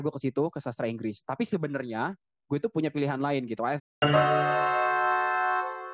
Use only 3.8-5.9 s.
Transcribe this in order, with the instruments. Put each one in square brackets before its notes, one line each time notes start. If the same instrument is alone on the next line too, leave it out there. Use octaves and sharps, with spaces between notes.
[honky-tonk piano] D3
[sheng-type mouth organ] F#4 A4 C5 [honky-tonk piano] D#5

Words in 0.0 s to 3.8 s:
gue ke situ ke sastra Inggris. Tapi sebenarnya gue tuh punya pilihan lain gitu. I have